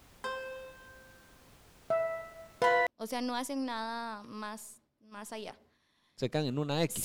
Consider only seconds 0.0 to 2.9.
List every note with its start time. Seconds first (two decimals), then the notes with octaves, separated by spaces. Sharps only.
0.24 C5
1.90 E5
2.62 F4 B4 B5